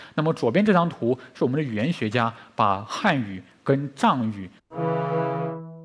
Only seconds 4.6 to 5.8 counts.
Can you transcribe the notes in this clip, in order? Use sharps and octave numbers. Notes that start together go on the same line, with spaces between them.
C#3 E3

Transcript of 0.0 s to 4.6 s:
那么左边这张图是我们的语言学家把汉语跟藏语。